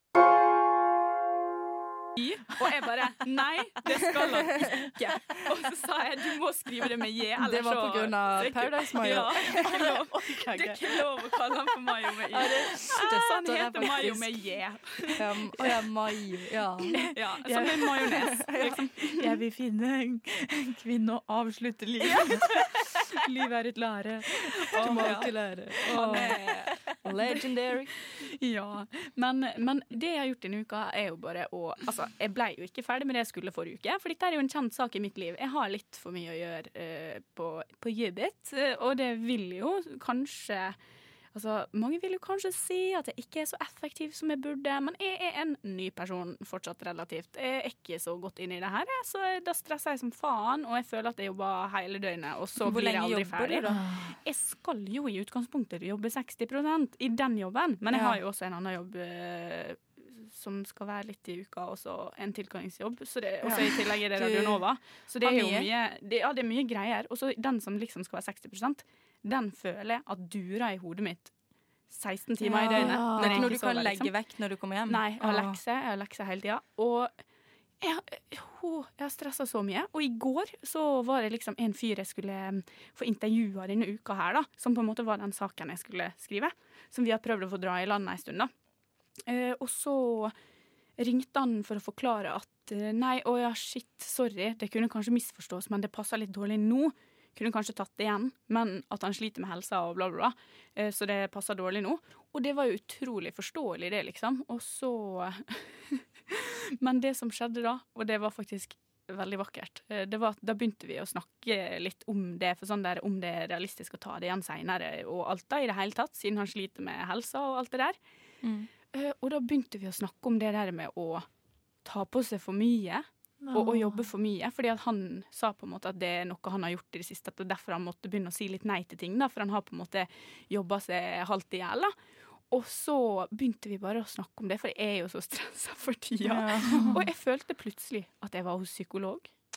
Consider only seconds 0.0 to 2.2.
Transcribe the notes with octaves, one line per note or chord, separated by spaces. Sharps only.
F4 G#4 C5 C#6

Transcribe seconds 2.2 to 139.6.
Y. Og jeg bare Nei, det skal han ikke. Og så sa jeg du må skrive det med J. Det var på grunn av det Paradise Mayo. Ja, det er ikke lov. Det å kalle han for Mayo med Y. Så han støtter jeg heter Mayo med J. Ja, Å ja, Ja. Ja, som en majones. Liksom. Jeg vil finne en kvinne å avslutte livet. Livet er et lære. Du må alltid lære. Legendary. Ja, men, men det jeg har gjort denne uka, er jo bare å Altså, jeg ble jo ikke ferdig med det jeg skulle forrige uke, for dette er jo en kjent sak i mitt liv. Jeg har litt for mye å gjøre uh, på, på jobbet, eh, og det vil jo kanskje Altså, Mange vil jo kanskje si at jeg ikke er så effektiv som jeg burde, men jeg er en ny person fortsatt relativt. Jeg er ikke så godt inn i det her, så da stresser jeg som faen, og jeg føler at jeg jobber hele døgnet, og så Hvor blir jeg lenge aldri jobber ferdig. du, da? Jeg skal jo i utgangspunktet jobbe 60% i den jobben, men jeg har jo også en annen jobb eh, som skal være litt i uka, og så en tilkallingsjobb. Så det, også I tillegg er det Radionova. Radio Nova. Så det er jo mye det, Ja, det er mye greier. Og så den som liksom skal være 60 den føler jeg at durer i hodet mitt 16 timer i døgnet. Det er ikke noe du kan legge liksom. vekk når du kommer hjem? Nei, jeg har Åh. lekser. Jeg har lekser hele tida. Og jeg, jeg har stressa så mye. Og i går så var det liksom en fyr jeg skulle um, få intervjua denne uka her, da. Som på en måte var den saken jeg skulle skrive. Som vi har prøvd å få dra i land ei stund, da. Eh, og så ringte han for å forklare at eh, nei, å ja, shit, sorry, det kunne kanskje misforstås, men det passer litt dårlig nå. Kunne kanskje tatt det igjen, men at han sliter med helsa og bla, bla, bla. Eh, Så det passer dårlig nå. Og det var jo utrolig forståelig, det, liksom. Og så Men det som skjedde da, og det var faktisk veldig vakkert, eh, det var at da begynte vi å snakke litt om det, for sånn der, om det er realistisk å ta det igjen seinere og alt da, i det hele tatt, siden han sliter med helsa og alt det der. Mm. Og da begynte vi å snakke om det der med å ta på seg for mye. Og, og jobbe for mye. Fordi at han sa på en måte at det er noe han har gjort i det siste. At det er derfor han måtte begynne å si litt nei til ting. da, For han har på en måte jobba seg halvt i hjel. Og så begynte vi bare å snakke om det, for jeg er jo så stressa for tida. Og jeg følte plutselig at jeg var hos psykolog